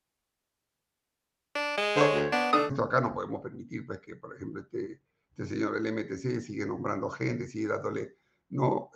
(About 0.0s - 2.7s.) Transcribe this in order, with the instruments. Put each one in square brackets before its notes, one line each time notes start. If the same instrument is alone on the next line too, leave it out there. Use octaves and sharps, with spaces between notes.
[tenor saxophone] D4
G#3
[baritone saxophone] D3 [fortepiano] C5 C#5
[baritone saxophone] D2
[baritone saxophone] B3 [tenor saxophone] D4
[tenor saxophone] A3 [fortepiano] D4 D#6